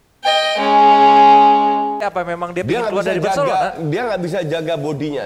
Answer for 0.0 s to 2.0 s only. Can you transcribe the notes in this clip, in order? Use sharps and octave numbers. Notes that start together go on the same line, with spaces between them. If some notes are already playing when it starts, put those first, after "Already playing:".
D#5 G5
G#3 C#4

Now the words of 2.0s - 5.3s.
Apa memang dia, Dia keluar bisa dari jaga, Barcelona? dia nggak bisa jaga bodinya.